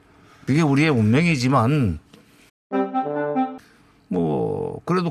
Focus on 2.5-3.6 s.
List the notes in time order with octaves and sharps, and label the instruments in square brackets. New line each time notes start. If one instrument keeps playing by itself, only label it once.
[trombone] G3 [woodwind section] C4
[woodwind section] C4
[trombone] D3
[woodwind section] D4
C4